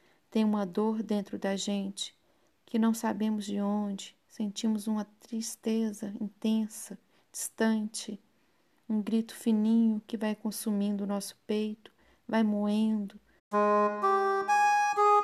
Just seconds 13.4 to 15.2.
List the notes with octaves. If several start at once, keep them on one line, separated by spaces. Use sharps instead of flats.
G#3
G4
G#5
G#4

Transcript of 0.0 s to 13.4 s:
Tem uma dor dentro da gente que não sabemos de onde, Sentimos uma tristeza intensa, distante, um grito fininho que vai consumindo o nosso peito, vai moendo,